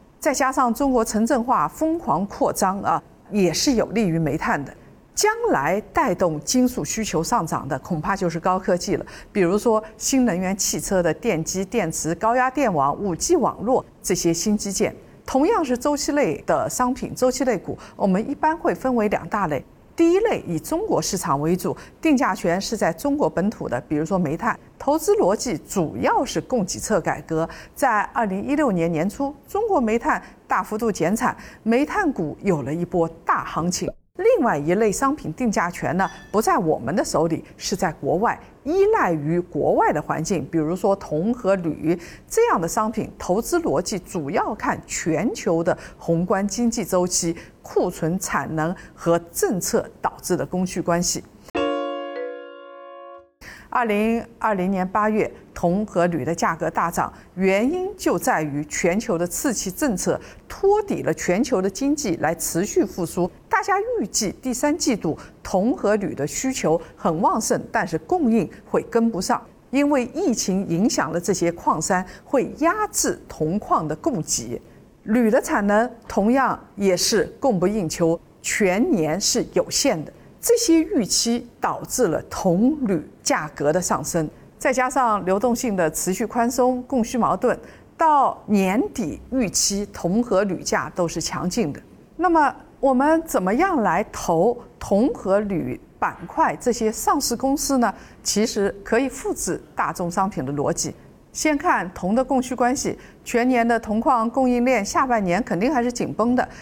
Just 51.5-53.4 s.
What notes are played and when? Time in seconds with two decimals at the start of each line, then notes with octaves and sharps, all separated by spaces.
51.55 D4 F4 A#4 C#5
52.16 B4